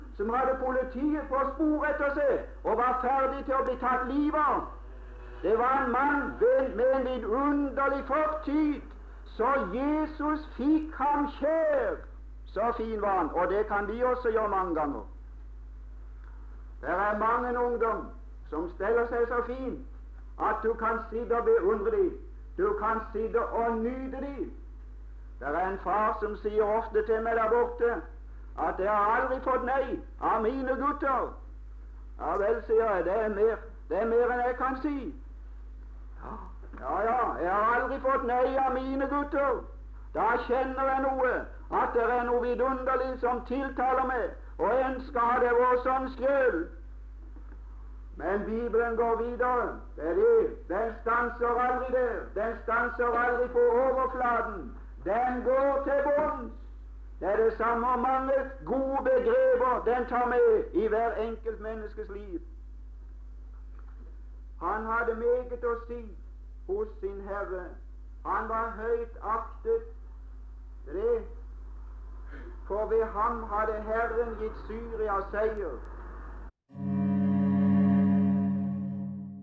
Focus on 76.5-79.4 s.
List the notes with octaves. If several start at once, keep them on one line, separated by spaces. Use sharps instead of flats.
G2 C#3